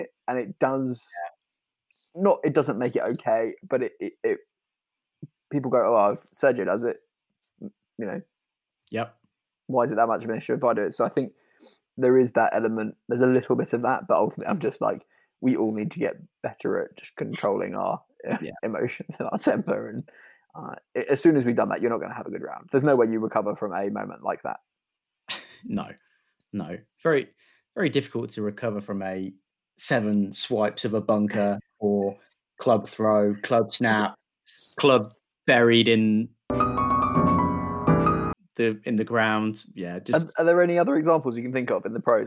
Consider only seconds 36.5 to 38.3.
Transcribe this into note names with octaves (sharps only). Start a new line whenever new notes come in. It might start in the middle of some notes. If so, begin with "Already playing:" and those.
Already playing: C2 B2 G3 B3 D4 D6
D#6
C#6
C#6
D6
F#1 E2 C#3 F3 C#6
C#6
B5
C2 C3 E3 A3 D4 D6
D#6